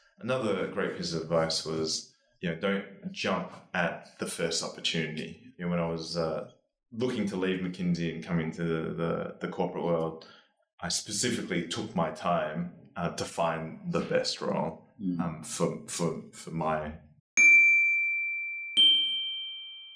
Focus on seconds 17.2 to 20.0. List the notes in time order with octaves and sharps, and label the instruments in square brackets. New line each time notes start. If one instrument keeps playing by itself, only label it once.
[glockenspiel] D7
G7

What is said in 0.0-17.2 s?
Another great piece of advice was, you know, don't jump at the first opportunity. You know, when I was uh, looking to leave McKinsey and come into the, the, the corporate world, I specifically took my time uh, to find the best role Mm. um, for, for, for my,